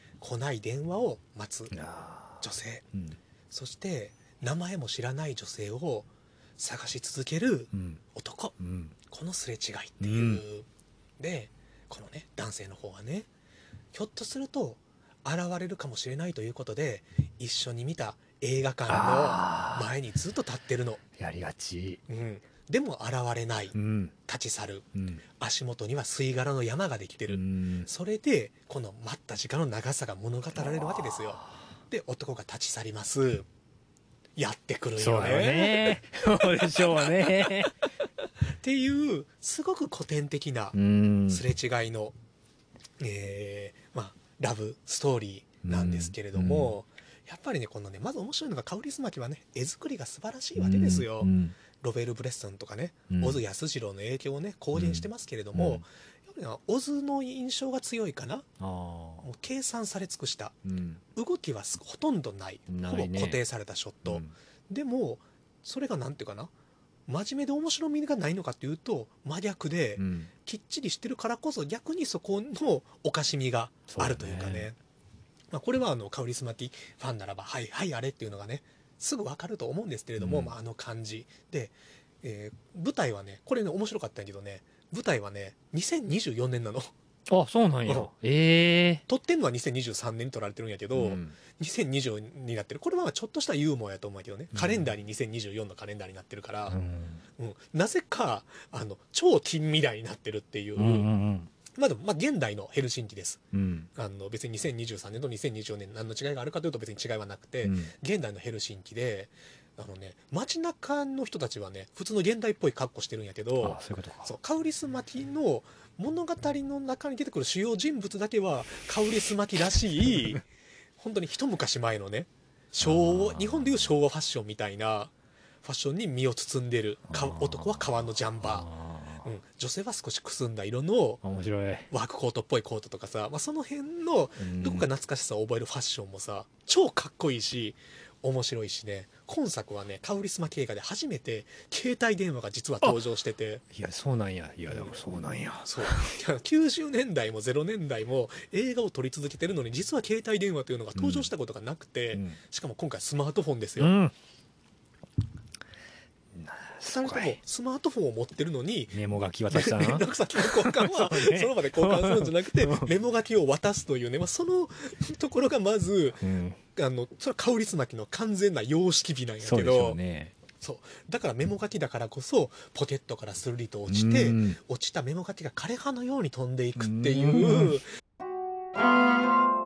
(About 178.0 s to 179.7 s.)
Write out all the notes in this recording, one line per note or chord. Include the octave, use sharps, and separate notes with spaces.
F#4 G4
G3 A3 B3 F4 F5
C5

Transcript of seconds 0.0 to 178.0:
来ない電話を待つ。女性うん。そして名前も知らない女性を探し続けるうん。男うん。このすれ違いっていう、でこのね男性の方はねひょっとすると現れるかもしれないということで一緒に見た映画館の前にずっと立ってるの、やりがち。うん、でも現れないうん。立ち去るうん。足元には吸い殻の山ができてる、うん。それでこの待った時間の長さが物語られるわけですよで男が立ち去りますやってくるよそうだよね。そうでしょうね。っていうすごく古典的なうん。すれ違いの、えーまあ、ラブストーリーなんですけれども、やっぱりねこのねまず面白いのがカウリスマキはね絵作りが素晴らしいわけですよ、うん。ロベル・ブレッソンとかね、うん。小津安二郎の影響をね公言してますけれども、うん。やっぱりな小津の印象が強いかな。もう計算され尽くした。うん。動きはすほとんどない。ほぼ固定されたショット、うん。でもそれがなんていうかな。真面目で面白みがないのかっていうと真逆で、うん。きっちりしてるからこそ逆にそこのおかしみがあるというかね。ねまあ、これはあのカウリスマティファンならばはいはいあれっていうのがねすぐわかると思うんですけれども、うん。まあ、あの感じで、えー舞台はねこれね面白かったんやけどね舞台はね2024年なの。あ、そうなんや。うん。ええ。撮ってんのは2023年に撮られてるんやけど、うん。2020になってる。これはちょっとしたユーモアやと思うけどね。カレンダーに2024のカレンダーになってるから、うん。うん。なぜかあの超近未来になってるっていう、うんうんまあでも、まあ、現代のヘルシンキです。うん。あの別に2023年と2024年何の違いがあるかというと別に違いはなくて、うん。現代のヘルシンキであのね街中の人たちはね普通の現代っぽい格好してるんやけどあ、そういうことか。そうカウリスマティの物語の中に出てくる主要人物だけはカウリスマティらしい本当に一昔前のね昭和日本でいう昭和ファッションみたいなファッションに身を包んでるか男は革のジャンバー、あうん、女性は少しくすんだ色のあ。面白い。ワークコートっぽいコートとかさ、まあ、その辺のうんどこか懐かしさを覚えるファッションもさ超かっこいいし面白いしね今作はねカウリスマ映画で初めて携帯電話が実は登場してていや、そうなんや。いや、でもそうなんや。そう 90年代も0年代も映画を撮り続けてるのに実は携帯電話というのが登場したことがなくて、うんしかも今回スマートフォンですよ、うん。二人ともスマートフォンを持ってるのにメモ書き渡した連な。絡先の交換はその場で交換するんじゃなくてうん。メモ書きを渡すというね、まあ、そのところがまずうん。あのそれはカウリスマキの完全な様式美なんやけど。そうだからメモ書きだからこそポケットからスルリと落ちてうん。落ちたメモ書きが枯葉のように飛んでいくっていうう